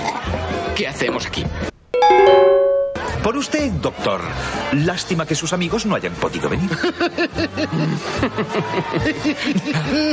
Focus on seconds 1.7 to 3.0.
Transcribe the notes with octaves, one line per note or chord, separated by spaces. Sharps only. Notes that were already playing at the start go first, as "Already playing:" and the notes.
B4
G#5
F#4
G4
C#5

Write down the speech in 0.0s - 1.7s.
¿Qué hacemos aquí?